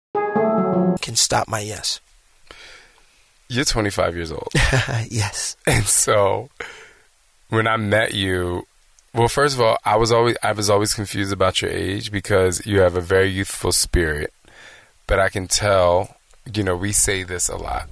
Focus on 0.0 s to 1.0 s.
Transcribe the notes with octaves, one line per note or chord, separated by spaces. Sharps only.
G#4
A3
F#3
F3